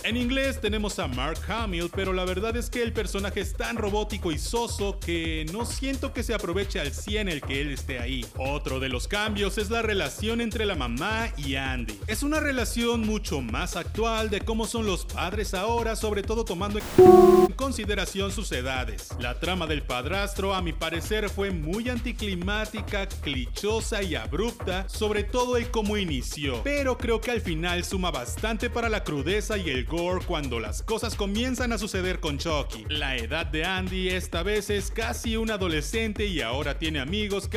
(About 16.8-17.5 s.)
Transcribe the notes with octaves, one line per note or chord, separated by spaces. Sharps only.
F#4
G#3 F4